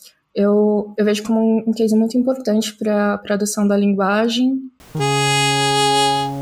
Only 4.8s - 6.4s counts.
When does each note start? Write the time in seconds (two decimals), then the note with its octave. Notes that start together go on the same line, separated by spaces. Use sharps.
4.95 D#3
4.99 C#3 G#4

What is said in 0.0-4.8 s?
eu, eu vejo como um, um case muito importante para a adoção da linguagem